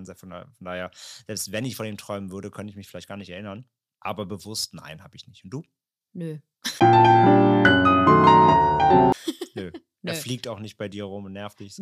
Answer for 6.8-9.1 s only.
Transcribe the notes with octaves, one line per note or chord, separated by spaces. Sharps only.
A#2 G5
A5
G5
G3 D4
F#2 F#6
D#6
D#3 F#3 A3 C6
C6
A#5
D2 A#5
G5
C3 F#3 A5